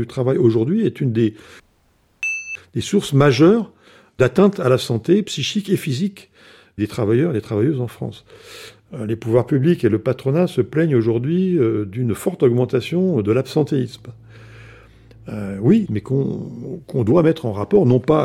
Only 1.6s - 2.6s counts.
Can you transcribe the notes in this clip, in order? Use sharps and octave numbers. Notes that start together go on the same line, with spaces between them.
E7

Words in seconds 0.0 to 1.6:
du travail aujourd'hui est une des,